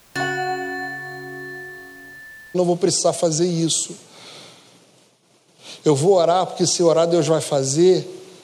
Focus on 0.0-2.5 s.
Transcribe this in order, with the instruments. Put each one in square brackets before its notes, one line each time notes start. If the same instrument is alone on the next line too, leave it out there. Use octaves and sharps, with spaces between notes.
[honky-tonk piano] C#3 F#5 [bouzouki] F#4 [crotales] A6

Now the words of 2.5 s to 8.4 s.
não vou precisar fazer isso. Eu vou orar porque se orar Deus vai fazer,